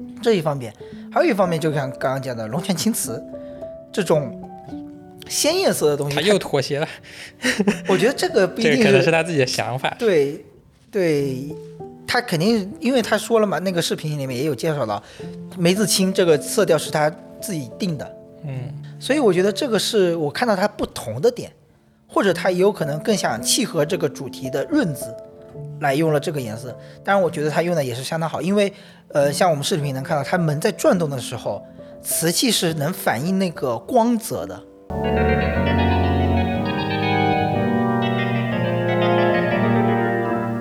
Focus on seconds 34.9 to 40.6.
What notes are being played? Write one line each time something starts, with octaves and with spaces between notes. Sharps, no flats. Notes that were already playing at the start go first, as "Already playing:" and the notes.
Already playing: D#2 D3 F#3 A3
B4 C#5
A#4 C5
A#4 C5
B4 C#5
F2 C#3 F#3 A#3
D5 E5
G#5 A#5
A5 B5
A#5 C6
E5 F#5
F#5 G#5
G#2 D#3 G3
G#5 A#5
G#5 A#5
G5 A5
F#5 G#5
B2 G3 A#3
E5 F#5
D#5 F5
D5 E5
A#2 F3 G#3 C#5 D#5
C5 D5
E5 F#5
D#5 F5
D5 E5
C#5 D#5
A#2 G3 A#3 D5 E5
G#4 A#4
G4 A4
F#4 G#4
F4
E4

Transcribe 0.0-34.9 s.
这一方面，还有一方面就像刚刚讲的龙泉青瓷这种鲜艳色的东西，他又妥协了，我觉得这个不一 定这可能是他自己的想法。对对，他肯定因为他说了嘛，那个视频里面也有介绍到，梅子青这个色调是他自己定的，嗯所以我觉得这个是我看到他不同的点，或者他也有可能更想契合这个主题的润字。来用了这个颜色，当然我觉得它用的也是相当好，因为呃，像我们视频能看到，它门在转动的时候，瓷器是能反映那个光泽的，